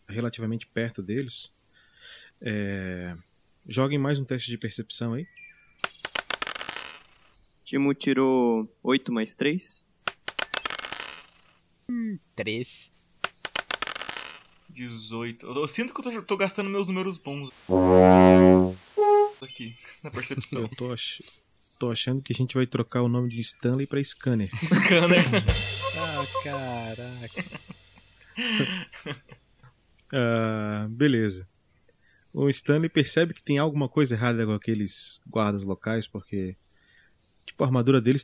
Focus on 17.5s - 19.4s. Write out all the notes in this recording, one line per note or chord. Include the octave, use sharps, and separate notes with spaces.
F#2
G#4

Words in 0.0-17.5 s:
relativamente perto deles. É, Joguem mais um teste de percepção aí. Timo tirou 8 mais 3. Três. 18. Eu sinto que eu tô, tô gastando meus números bons